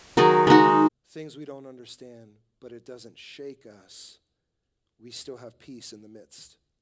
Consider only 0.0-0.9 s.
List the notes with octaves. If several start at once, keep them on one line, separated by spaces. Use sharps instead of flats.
D#3 F#3 D#4 G#4
G#3 D#4 F#4